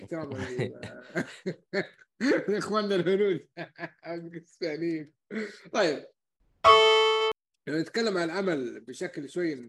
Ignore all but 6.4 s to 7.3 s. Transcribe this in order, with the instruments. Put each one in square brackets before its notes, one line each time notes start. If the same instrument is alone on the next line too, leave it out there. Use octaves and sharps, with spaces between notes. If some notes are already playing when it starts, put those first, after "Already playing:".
[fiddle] A4 [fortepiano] E5 C#6 D#6